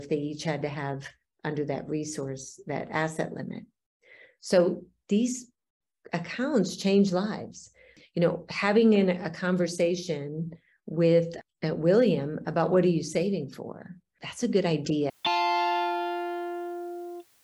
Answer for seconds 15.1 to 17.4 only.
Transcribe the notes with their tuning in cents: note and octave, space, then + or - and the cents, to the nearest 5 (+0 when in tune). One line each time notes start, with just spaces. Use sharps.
F4 +0 A5 +0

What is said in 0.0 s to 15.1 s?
if they each had to have under that resource, that asset limit. So these accounts change lives. You know, having in a conversation with uh, William about what are you saving for? That's a good idea.